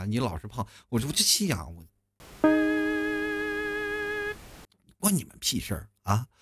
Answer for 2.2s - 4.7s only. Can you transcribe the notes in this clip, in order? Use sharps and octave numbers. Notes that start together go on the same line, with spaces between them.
D#4 G#4